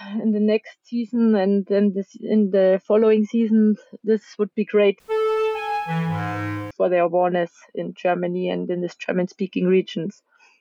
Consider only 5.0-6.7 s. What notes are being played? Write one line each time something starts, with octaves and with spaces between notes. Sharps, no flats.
A4
G#5
E3
G#2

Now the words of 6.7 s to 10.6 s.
for the awareness in Germany and in this German speaking regions.